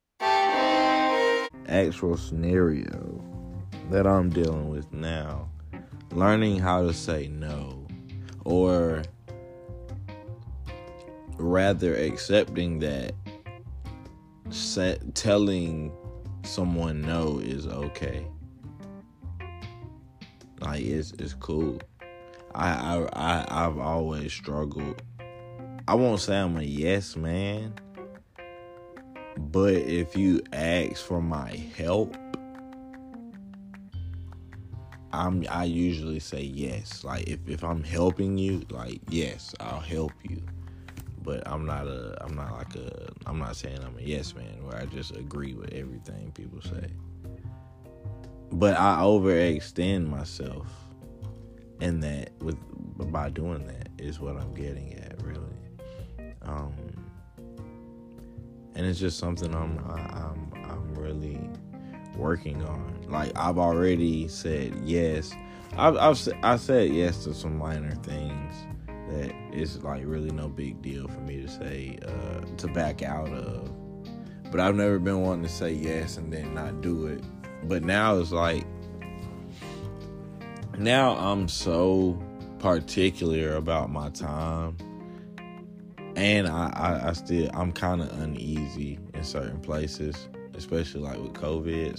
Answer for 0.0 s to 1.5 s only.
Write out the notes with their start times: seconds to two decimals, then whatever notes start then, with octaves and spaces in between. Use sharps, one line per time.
0.21 A3 G4
0.51 C4 D#4
1.11 A#4